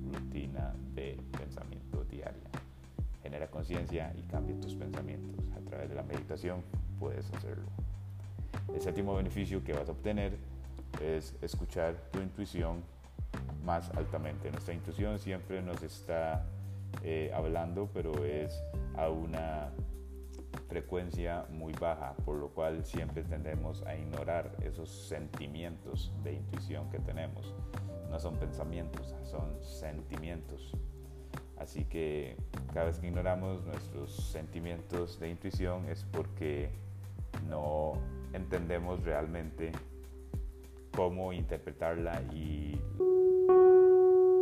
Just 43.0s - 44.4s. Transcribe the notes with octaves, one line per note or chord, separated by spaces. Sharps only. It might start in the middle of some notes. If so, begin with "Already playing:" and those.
Already playing: F#4
F#4